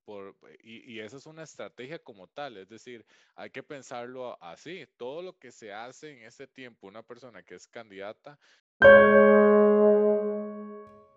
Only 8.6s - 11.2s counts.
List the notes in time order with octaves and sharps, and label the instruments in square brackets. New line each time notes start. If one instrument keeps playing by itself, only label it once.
[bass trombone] G#3 [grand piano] C#5 G6